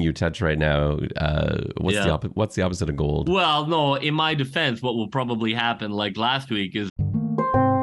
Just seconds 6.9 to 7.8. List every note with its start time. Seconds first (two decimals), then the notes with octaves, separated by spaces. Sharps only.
6.99 G2 D3
7.13 D#3 A3 A#3
7.38 C5
7.54 G#2 C3 C4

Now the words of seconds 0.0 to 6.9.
you touch right now. Uh, what's the Yeah. opposite? What's the opposite of gold? Well, no, in my defense, what will probably happen, like last week, is